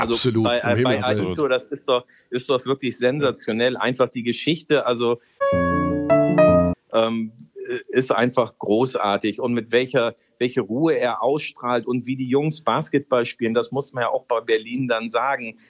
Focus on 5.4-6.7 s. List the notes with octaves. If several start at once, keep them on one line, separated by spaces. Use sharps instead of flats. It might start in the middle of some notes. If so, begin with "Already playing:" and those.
Already playing: C#5
F2
D3
D3
D3 E5
F3
D#5
F2